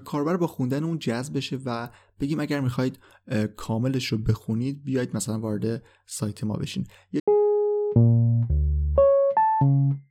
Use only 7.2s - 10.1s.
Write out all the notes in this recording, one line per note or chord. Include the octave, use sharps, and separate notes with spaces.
G#4
A#2
D2
C#5
A5
C#3